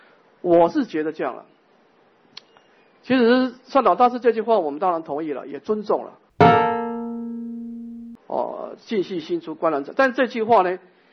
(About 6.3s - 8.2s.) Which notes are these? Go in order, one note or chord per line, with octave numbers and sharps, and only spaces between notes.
A#3 A4